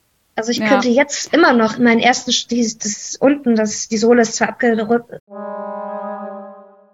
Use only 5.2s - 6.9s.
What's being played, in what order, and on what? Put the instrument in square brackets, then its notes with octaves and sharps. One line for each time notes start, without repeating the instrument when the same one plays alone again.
[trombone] G3 [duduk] G#3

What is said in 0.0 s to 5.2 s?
Also ich ja. könnte jetzt immer noch meinen ersten, die, das unten, das, die Sohle ist zwar abge,